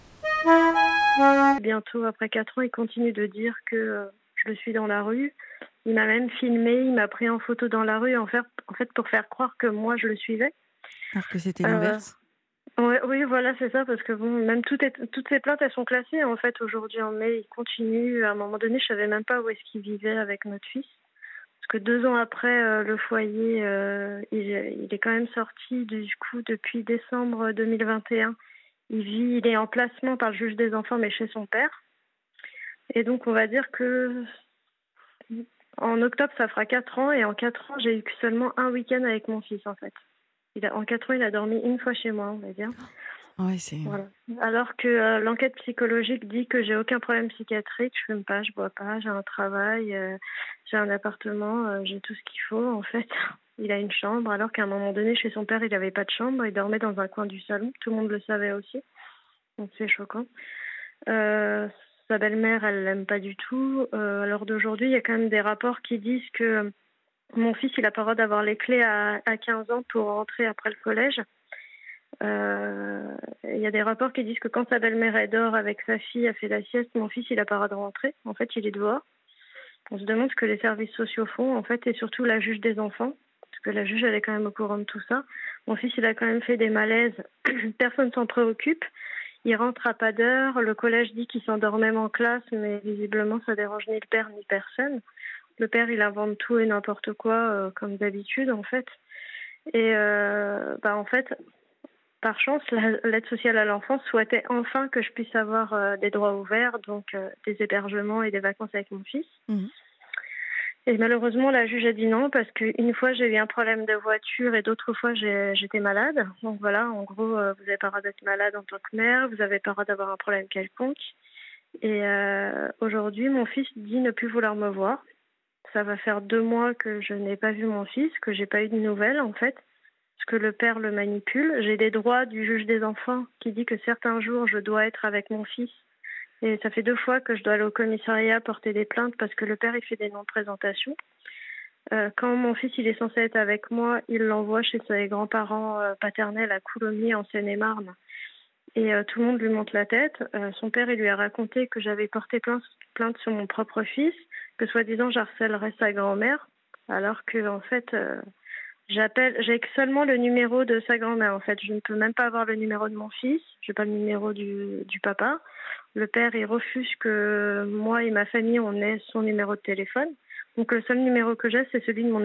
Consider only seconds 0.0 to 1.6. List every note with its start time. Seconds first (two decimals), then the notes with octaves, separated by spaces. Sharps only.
0.24 D#5
0.45 E4
0.75 G#5
1.18 C#4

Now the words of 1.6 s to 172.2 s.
bientôt après quatre ans, il continue de dire que euh, je le suis dans la rue. Il m'a même filmé, il m'a pris en photo dans la rue en en fait pour faire croire que moi je le suivais. Alors que c'était l'inverse. Oui, voilà, c'est ça, parce que bon, même toutes ces plaintes, elles sont classées en fait aujourd'hui en mai. Il continue. À un moment donné, je savais même pas où est-ce qu'il vivait avec notre fils, parce que deux ans après euh, le foyer, euh, il, il, est quand même sorti du coup depuis décembre 2021. Il vit, il est en placement par le juge des enfants, mais chez son père. Et donc, on va dire que en octobre, ça fera quatre ans, et en quatre ans, j'ai eu seulement un week-end avec mon fils en fait en quatre ans, il a dormi une fois chez moi, on va dire. Ouais, c'est... Alors que euh, l'enquête psychologique dit que j'ai aucun problème psychiatrique, je fume pas, je bois pas, j'ai un travail, euh, j'ai un appartement, euh, j'ai tout ce qu'il faut en fait. Il a une chambre, alors qu'à un moment donné, chez son père, il n'avait pas de chambre, il dormait dans un coin du salon, tout le monde le savait aussi. Donc c'est choquant. sa belle-mère, elle l'aime pas du tout. l'heure d'aujourd'hui, il y a quand même des rapports qui disent que mon fils, il a pas droit d'avoir les clés à, 15 ans pour rentrer après le collège. Euh, il y a des rapports qui disent que quand sa belle-mère est dehors avec sa fille, a fait la sieste, mon fils, il a pas droit de rentrer. En fait, il est dehors. On se demande ce que les services sociaux font, en fait, et surtout la juge des enfants, parce que la juge, elle est quand même au courant de tout ça. Mon fils, il a quand même fait des malaises. Personne s'en préoccupe. Il rentre à pas d'heure. Le collège dit qu'il s'endort même en classe, mais visiblement, ça dérange ni le père ni personne. Le père, il invente tout et n'importe quoi, euh, comme d'habitude, en fait. Et euh, bah, en fait, par chance, l'aide sociale à l'enfance souhaitait enfin que je puisse avoir euh, des droits ouverts, donc des hébergements et des vacances avec mon fils. Mhm. Et malheureusement, la juge a dit non parce qu'une fois j'ai eu un problème de voiture et d'autres fois j'étais malade. Donc voilà, en gros, vous n'avez pas le droit d'être malade en tant que mère, vous n'avez pas le droit d'avoir un problème quelconque. Et aujourd'hui, mon fils dit ne plus vouloir me voir ça va faire deux mois que je n'ai pas vu mon fils, que j'ai pas eu de nouvelles en fait, parce que le père le manipule. J'ai des droits du juge des enfants qui dit que certains jours je dois être avec mon fils. Et ça fait deux fois que je dois aller au commissariat porter des plaintes parce que le père il fait des non-présentations. Euh, quand mon fils il est censé être avec moi, il l'envoie chez ses grands-parents euh, paternels à Coulommiers en Seine-et-Marne. Et euh, tout le monde lui monte la tête. son père il lui a raconté que j'avais porté plainte sur mon propre fils que soi-disant j'harcèlerais sa grand-mère, alors que en fait euh, j'appelle, j'ai seulement le numéro de sa grand-mère. En fait, je ne peux même pas avoir le numéro de mon fils. J'ai pas le numéro du, du papa. Le père il refuse que moi et ma famille on ait son numéro de téléphone. Donc le seul numéro que j'ai c'est celui de mon